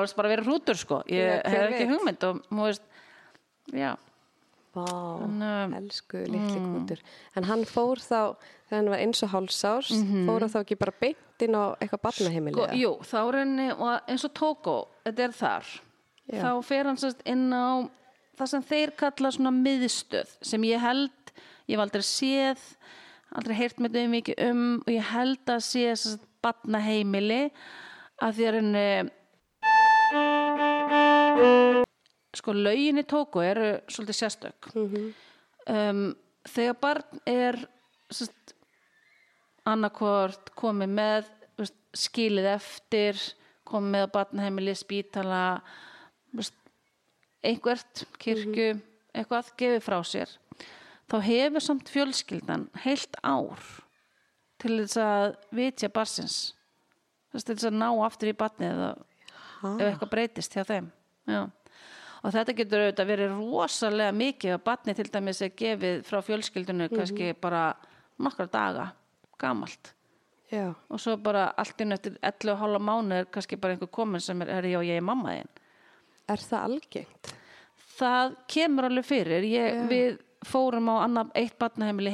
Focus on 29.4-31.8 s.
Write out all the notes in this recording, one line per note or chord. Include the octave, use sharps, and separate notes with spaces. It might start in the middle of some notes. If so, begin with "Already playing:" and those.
A5
D4
D4
D4
B3